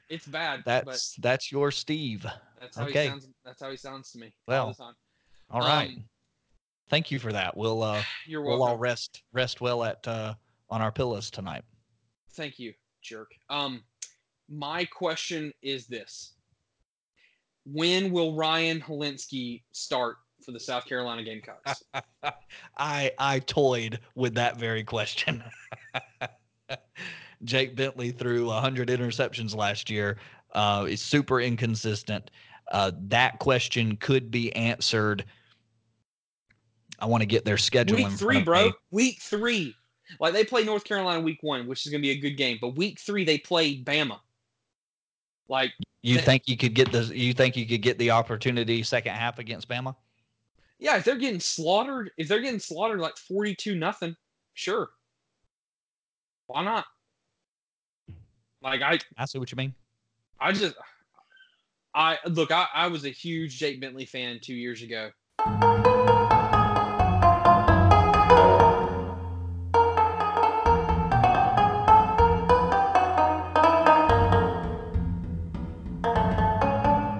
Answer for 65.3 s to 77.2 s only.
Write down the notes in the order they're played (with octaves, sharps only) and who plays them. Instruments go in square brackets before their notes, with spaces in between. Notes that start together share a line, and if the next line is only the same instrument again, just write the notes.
[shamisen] A4
[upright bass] G#2
[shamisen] A#4
[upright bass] A2
[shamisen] B4
[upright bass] G#2 [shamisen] A#4
[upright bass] A2 [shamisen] A4
[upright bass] G#2 [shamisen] G#4
[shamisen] G#4
[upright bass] F#2 [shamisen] F#4
[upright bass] G2 [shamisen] F4
[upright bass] G#2 [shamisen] F4
[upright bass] F#2 [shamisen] E4
[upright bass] F2 [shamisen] G#4
[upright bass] F2 [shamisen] G#4
[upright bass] F2 [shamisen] B4
[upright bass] F#2 [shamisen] A#4
[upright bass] G2 [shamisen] A#4
[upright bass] F2
[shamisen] A#4
A4
G#4
A#4
A4
[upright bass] E2 [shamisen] A#4
[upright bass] E2 [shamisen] A4
[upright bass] A#2 [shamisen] G4
[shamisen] F#4
[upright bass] A2 [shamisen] G4
[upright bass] G2 [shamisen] G#4
[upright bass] F2 [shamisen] A4
[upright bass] F2 [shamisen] A#4
[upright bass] F2 [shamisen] B4
[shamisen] G4
F#4
D#4
D#4
E4
D#4
[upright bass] G2 [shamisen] A#3
[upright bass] F#2
[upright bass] F2 [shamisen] A#3
[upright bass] E2
F2
E2
E2
F2
[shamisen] A#3
[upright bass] F#2 [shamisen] A3
[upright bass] F#2
[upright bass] G2 [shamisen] A3
[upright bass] G#2 [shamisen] C#4
[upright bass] G#2 [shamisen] D4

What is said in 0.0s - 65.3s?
It's bad. That's that's your Steve. That's how okay. he sounds. That's how he sounds to me. Well, all, all right. Um, Thank you for that. We'll uh, you're welcome. we'll all rest rest well at uh, on our pillows tonight. Thank you, jerk. Um, my question is this: When will Ryan Hilinski start for the South Carolina Gamecocks? I I toyed with that very question. Jake Bentley threw 100 interceptions last year. Uh, is super inconsistent. Uh, that question could be answered. I want to get their schedule. Week three, bro. me. Week three. Like they play North Carolina week one, which is going to be a good game. But week three, they play Bama. Like, You think you could get the? You think you could get the opportunity second half against Bama? Yeah, if they're getting slaughtered, if they're getting slaughtered like forty-two nothing, sure. Why not? Like I, I see what you mean. I just, I look. I, I was a huge Jake Bentley fan two years ago,